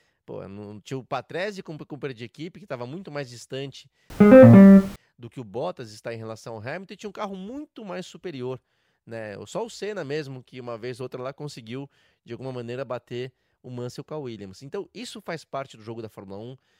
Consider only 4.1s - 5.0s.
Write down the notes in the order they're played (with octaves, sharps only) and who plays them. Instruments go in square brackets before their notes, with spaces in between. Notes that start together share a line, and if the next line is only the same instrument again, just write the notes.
[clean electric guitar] G#3
C4
A#2
G3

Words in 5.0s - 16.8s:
do que o Bottas está em relação ao Hamilton, e tinha um carro muito mais superior. Né? Só o Senna mesmo, que uma vez ou outra lá conseguiu, de alguma maneira, bater o Mansell com a Williams. Então, isso faz parte do jogo da Fórmula 1.